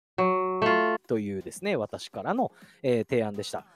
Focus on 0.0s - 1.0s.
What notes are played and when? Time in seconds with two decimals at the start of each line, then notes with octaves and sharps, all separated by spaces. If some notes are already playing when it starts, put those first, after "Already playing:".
0.18 F#3
0.62 A3 F4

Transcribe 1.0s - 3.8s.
というですね、私からの、えー、提案でした。